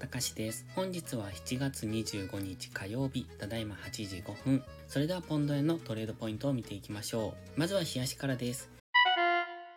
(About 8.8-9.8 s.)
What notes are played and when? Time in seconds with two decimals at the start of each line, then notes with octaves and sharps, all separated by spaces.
8.95 B5
9.06 F#5
9.17 F4